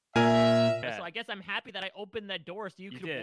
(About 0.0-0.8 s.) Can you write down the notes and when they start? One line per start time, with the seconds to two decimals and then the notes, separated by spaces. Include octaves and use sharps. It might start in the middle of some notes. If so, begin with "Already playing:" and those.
0.16 A#2 A#4 E5 G#5